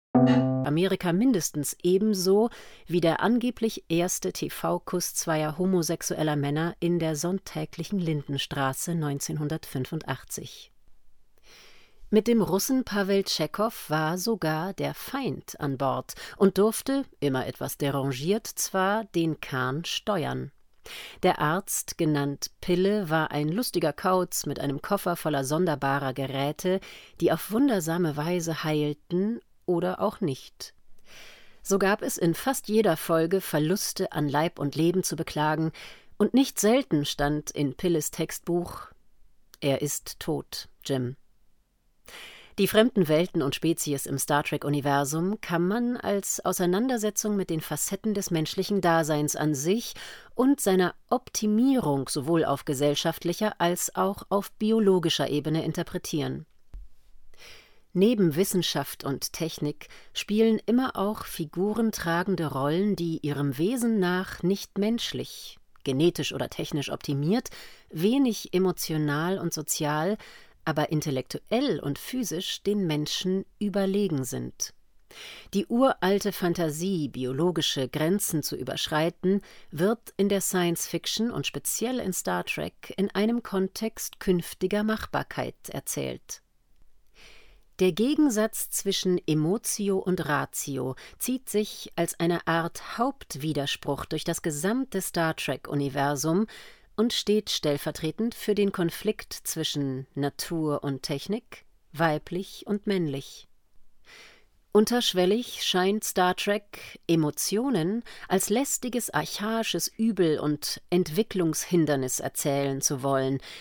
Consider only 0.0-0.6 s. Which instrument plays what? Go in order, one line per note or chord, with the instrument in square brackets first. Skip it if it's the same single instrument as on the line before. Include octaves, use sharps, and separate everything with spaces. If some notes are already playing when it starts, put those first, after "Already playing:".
[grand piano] C3 [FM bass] B3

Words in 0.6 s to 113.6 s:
Amerika mindestens ebenso wie der angeblich erste TV-Kuss zweier homosexueller Männer in der sonntäglichen Lindenstraße 1985. Mit dem Russen Pavel Tschechow war sogar der Feind an Bord und durfte, immer etwas derangiert zwar, den Kahn steuern. Der Arzt, genannt Pille, war ein lustiger Kauz mit einem Koffer voller sonderbarer Geräte, die auf wundersame Weise heilten oder auch nicht. So gab es in fast jeder Folge Verluste an Leib und Leben zu beklagen, und nicht selten stand in Pilles Textbuch Er ist tot, Jim. Die fremden Welten und Spezies im Star Trek-Universum kann man als Auseinandersetzung mit den Facetten des menschlichen Daseins an sich und seiner Optimierung sowohl auf gesellschaftlicher als auch auf biologischer Ebene interpretieren. Neben Wissenschaft und Technik spielen immer auch Figuren tragende Rollen, die ihrem Wesen nach nicht menschlich, genetisch oder technisch optimiert, wenig emotional und sozial, aber intellektuell und physisch den Menschen überlegen sind. Die uralte Fantasie, biologische Grenzen zu überschreiten, wird in der Science Fiction und speziell in Star Trek in einem Kontext künftiger Machbarkeit erzählt. Der Gegensatz zwischen Emotio und Ratio zieht sich als eine Art Hauptwiderspruch durch das gesamte Star Trek-Universum, und steht stellvertretend für den Konflikt zwischen Natur und Technik, weiblich und männlich. Unterschwellig scheint Star Trek Emotionen als lästiges archaisches Übel und Entwicklungshindernis erzählen zu wollen,